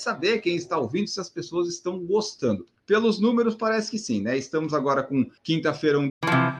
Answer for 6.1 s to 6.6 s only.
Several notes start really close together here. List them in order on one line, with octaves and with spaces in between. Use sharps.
E3 F3 C3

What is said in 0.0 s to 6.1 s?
saber quem está ouvindo, se as pessoas estão gostando. Pelos números, parece que sim, né? Estamos agora com quinta-feira um